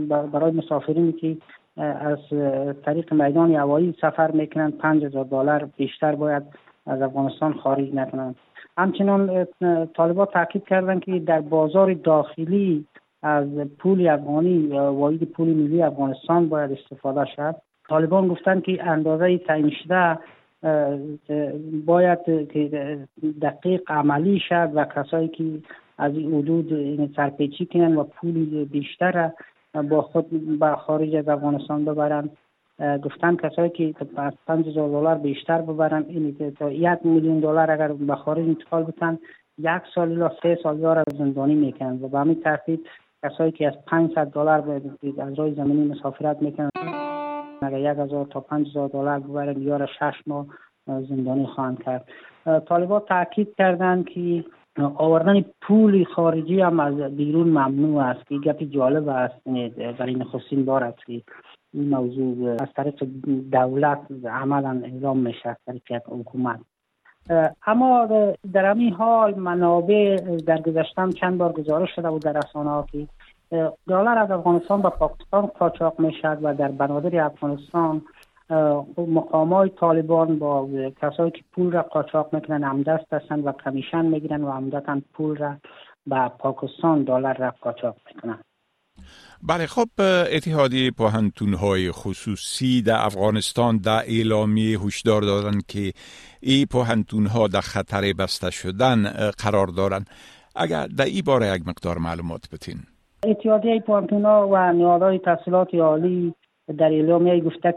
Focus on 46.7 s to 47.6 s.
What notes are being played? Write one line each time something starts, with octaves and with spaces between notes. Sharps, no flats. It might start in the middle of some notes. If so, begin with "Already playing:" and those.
F#4
E3
F4
D4